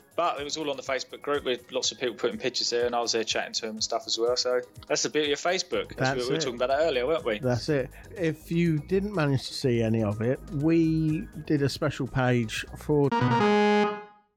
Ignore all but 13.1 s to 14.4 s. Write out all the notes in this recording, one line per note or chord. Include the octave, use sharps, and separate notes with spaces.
A#3
B2
A#3
G#3